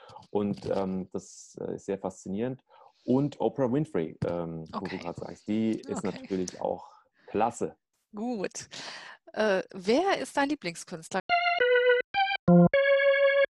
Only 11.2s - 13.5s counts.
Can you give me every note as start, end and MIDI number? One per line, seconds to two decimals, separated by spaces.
11.29 11.58 77
11.60 12.00 71
12.14 12.35 79
12.48 12.67 53
12.74 13.44 73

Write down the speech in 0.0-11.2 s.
Und ähm, das äh, ist sehr faszinierend. Und Oprah Winfrey, ähm, okay. wo du gerade sagst, die ist okay. natürlich auch klasse. Gut. Äh, wer ist dein Lieblingskünstler?